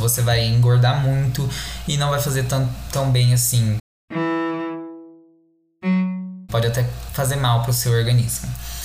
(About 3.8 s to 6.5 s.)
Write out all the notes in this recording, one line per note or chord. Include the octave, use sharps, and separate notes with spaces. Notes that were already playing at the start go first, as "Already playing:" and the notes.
E3
F#3